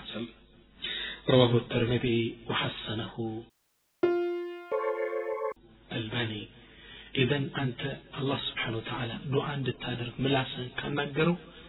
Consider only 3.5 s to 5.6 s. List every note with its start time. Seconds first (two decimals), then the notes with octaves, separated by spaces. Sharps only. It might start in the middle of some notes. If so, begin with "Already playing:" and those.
4.03 F4
4.72 A4 C5 C#5